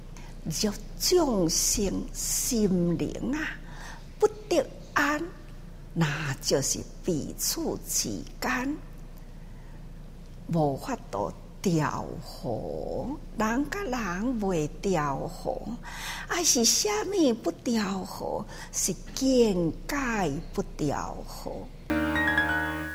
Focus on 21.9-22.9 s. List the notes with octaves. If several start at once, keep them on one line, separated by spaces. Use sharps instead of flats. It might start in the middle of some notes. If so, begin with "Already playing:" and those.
Already playing: D#2 D#3 A#3 D4
A#6
G#6
G#6
F#6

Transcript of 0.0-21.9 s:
就众生心灵啊，不得安，那就是彼此之间无法度调和，人甲人未调和，还是虾米不调和？是见解不调和